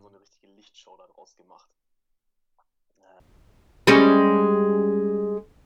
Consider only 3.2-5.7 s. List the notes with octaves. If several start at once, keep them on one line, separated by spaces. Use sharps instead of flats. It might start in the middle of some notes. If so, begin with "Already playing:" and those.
G3 G#3 C#4